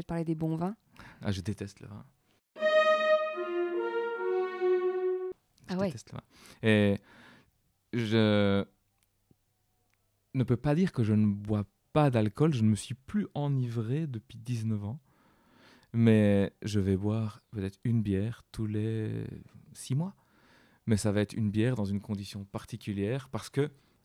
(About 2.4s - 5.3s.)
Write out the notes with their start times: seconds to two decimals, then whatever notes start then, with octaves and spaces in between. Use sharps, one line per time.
2.62 D#5
3.36 F4
3.80 A#4
4.19 F#4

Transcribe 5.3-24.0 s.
Je Ah ouais. déteste le vin. Et je ne peux pas dire que je ne bois pas d'alcool. Je ne me suis plus enivré depuis 19 ans. Mais je vais boire peut-être une bière tous les 6 mois. Mais ça va être une bière dans une condition particulière parce que